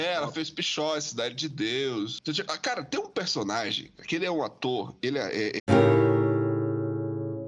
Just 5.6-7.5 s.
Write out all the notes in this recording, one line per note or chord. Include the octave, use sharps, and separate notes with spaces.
A2 C#3 D#4 G4 A#4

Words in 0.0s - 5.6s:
é, ela fez Pichó, Cidade de Deus. Então, tipo, ah, Cara, tem um personagem que ele é um ator, ele é, é-